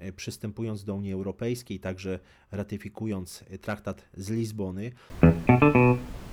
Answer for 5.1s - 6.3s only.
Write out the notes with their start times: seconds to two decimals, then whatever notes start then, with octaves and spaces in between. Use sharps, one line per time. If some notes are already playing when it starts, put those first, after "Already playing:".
5.23 E2
5.49 B2
5.62 D3
5.75 B2